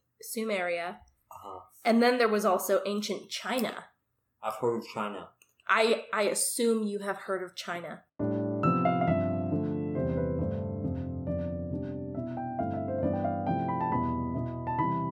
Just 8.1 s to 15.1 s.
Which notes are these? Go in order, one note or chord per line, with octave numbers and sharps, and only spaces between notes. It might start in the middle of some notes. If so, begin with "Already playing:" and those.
A2 G3 D4
C3 F3 B3 E6
F5
F5
G2 F3 C4 E5
D3 F3 A3
E2 C3 E3 G3 C5
C5
B4
G2 D3 A3 D4 C5
F2 C3 F3 C4
F2 D3 F3 B3 D5
C3 G3 B3 D4
B2 B3 E4 E5
G5
G2 D3 A3 C4 E4 F5
E5
C5
C5
G2 E3 B3 D5
G5
F5
C3 F3 A3 C4 E4 G5
B5
A5
E2 B2 G3 B3 E4 B5
B2 B3 E4
A5
C3 E3 G3 B5